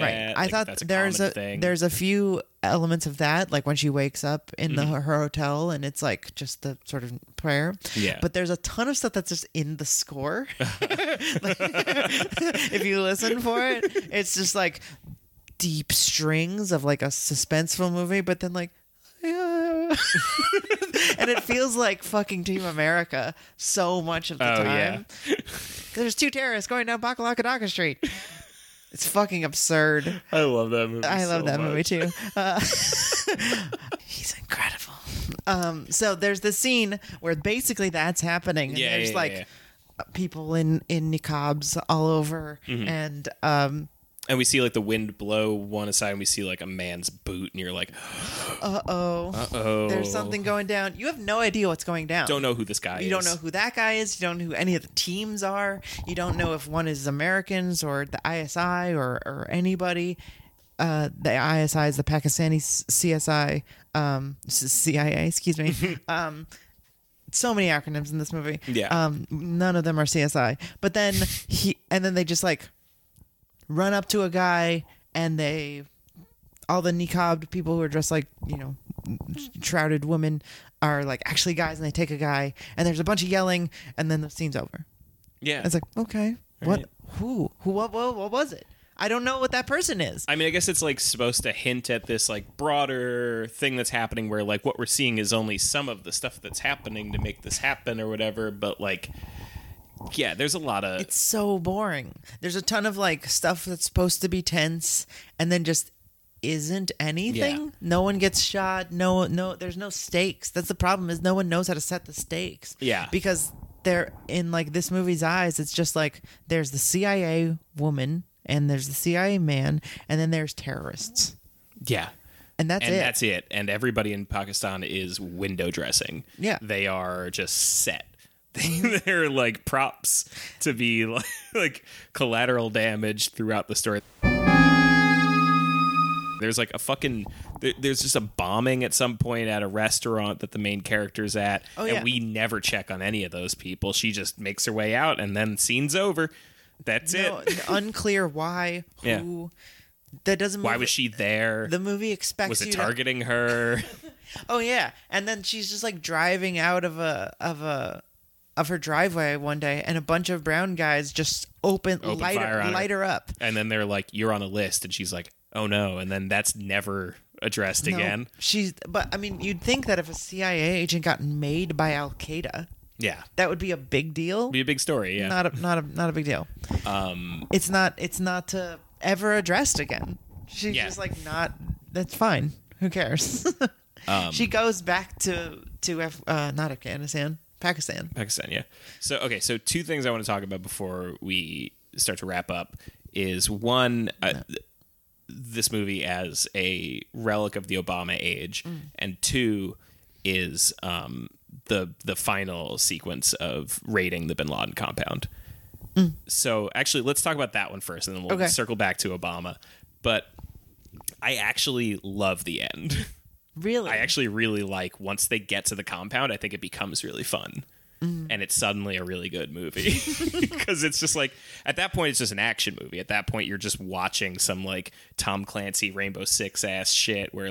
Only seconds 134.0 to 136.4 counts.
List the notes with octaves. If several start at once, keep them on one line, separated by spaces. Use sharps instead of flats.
A#1 F#3 B3 D5
E3 C4 C#4 G#4
D#6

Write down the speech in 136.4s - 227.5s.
There's like a fucking there, there's just a bombing at some point at a restaurant that the main character's at, Oh, and we never check on any of those people. She just makes her way out, and then scene's over. That's No, it. unclear why. Yeah. Who? That doesn't. Why was she there? The movie expects was it you to- targeting her? Oh yeah, and then she's just like driving out of a of a of her driveway one day, and a bunch of brown guys just open, Open light, fire her, light her up. and then they're like, "You're on a list," and she's like, "Oh no!" And then that's never addressed No, again. she's. But I mean, you'd think that if a CIA agent got made by Al Qaeda, Yeah, that would be a big deal. be a big story. Yeah, Not a not a not a big deal. Um, it's not. It's not uh, ever addressed again. She's Yeah. just like not. That's fine. Who cares? Um, she goes back to to Af- uh, not Afghanistan, Pakistan. Pakistan, yeah. So okay, so two things I want to talk about before we start to wrap up is one uh, th- this movie as a relic of the Obama age, and two is um, the the final sequence of raiding the Bin Laden compound. So actually, let's talk about that one first, and then we'll Okay. circle back to Obama. But I actually love the end. Really? I actually really like once they get to the compound, I think it becomes really fun. Mm. And it's suddenly a really good movie because it's just like at that point it's just an action movie. At that point you're just watching some like Tom Clancy Rainbow Six ass shit where